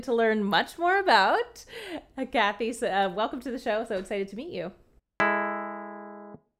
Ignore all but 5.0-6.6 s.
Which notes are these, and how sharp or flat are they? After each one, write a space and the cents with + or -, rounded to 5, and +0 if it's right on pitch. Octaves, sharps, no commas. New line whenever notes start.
G#3 -15 E4 +0 A4 +0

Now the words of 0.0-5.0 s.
to learn much more about. Uh, Kathy, so, uh, welcome to the show. So excited to meet you.